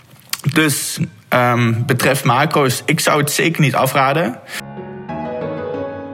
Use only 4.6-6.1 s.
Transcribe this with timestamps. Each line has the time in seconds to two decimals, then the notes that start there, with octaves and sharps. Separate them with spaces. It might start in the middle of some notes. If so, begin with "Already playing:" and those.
Already playing: C#2
4.77 F#3
5.09 D#2 E5 G#5
5.25 B4 D#5
5.41 D#3 A4 C#5
5.57 G#4 B4
5.74 C#4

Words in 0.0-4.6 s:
Dus um, betreft macro's, ik zou het zeker niet afraden.